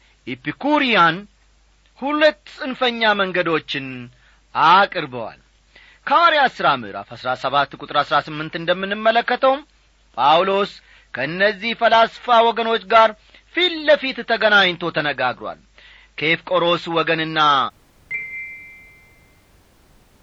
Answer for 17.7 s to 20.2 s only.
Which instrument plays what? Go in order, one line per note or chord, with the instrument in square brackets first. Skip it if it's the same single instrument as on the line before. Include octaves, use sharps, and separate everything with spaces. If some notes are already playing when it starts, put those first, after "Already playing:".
[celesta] C7 D7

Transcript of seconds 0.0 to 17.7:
ኢፒኩሪያን ሁለት ጽንፈኛ መንገዶችን አቅርበዋል። ከሐዋርያት ሥራ ምዕራፍ አሥራ ሰባት ቁጥር አሥራ ስምንት እንደምንመለከተውም ጳውሎስ ከእነዚህ ፈላስፋ ወገኖች ጋር ፊት ለፊት ተገናኝቶ ተነጋግሯል። ከኤፍቆሮስ ወገንና